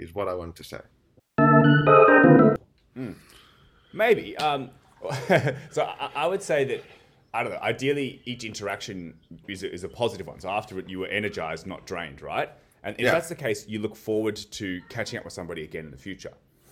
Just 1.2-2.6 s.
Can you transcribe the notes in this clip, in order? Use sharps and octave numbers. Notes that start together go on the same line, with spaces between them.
D3 A#3 E5 A5
D3 F#6
G#4 A4 C5 D#5 E5 D#6
D4 G#4 A#4 C5 G5 A#5
D3 D#3 A#3 C4 F4 B4
A3 E5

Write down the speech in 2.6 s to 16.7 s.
mm. maybe um, so I, I would say that I don't know. Ideally, each interaction is a, is a positive one. So after it, you were energized, not drained, right? And if yeah. that's the case, you look forward to catching up with somebody again in the future.